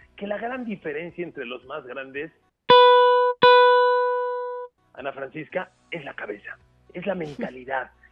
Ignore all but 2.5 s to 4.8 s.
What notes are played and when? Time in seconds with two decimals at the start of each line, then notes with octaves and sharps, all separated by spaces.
2.70 B4
3.43 B4